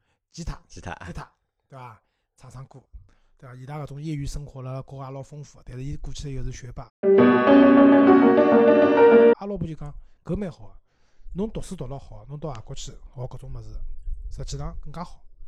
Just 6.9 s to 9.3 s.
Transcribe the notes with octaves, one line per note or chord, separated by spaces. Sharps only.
G3
B2
F#4
C#4
C#4
C#4
C#4
F#4
A#3
D4
A#3
D4
D4
A#4
A#3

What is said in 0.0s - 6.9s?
吉他，吉他，吉他，对伐？唱唱歌。对伐？伊拉搿种业余生活了，国外老丰富，但是伊过去又是学霸。